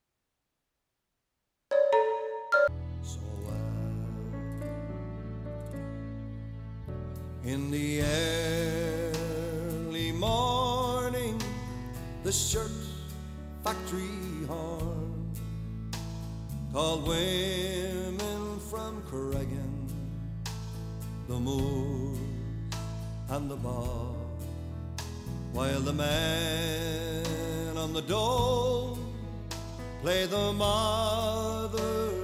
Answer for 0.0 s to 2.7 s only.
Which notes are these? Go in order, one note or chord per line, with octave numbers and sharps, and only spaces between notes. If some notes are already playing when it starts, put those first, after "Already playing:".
C#5 D5
A4 A#5
C#5 D5 F6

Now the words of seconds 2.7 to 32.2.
so well. In the early morning, the shirt factory horn called women from Creggan, the moors and the bar, while the man on the dole play the mother's